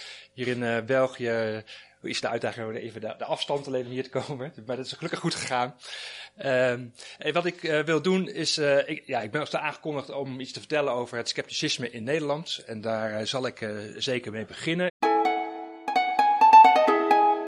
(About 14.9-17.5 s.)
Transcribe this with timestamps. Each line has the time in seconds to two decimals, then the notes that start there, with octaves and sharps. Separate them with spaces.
15.02 E4 A4 G#5
15.25 F#5
15.88 G#5
15.96 F#5
16.19 G#5
16.41 A5
16.53 A5
16.64 F#5
16.76 D#5
16.87 E4 G#4 E5
17.11 G#5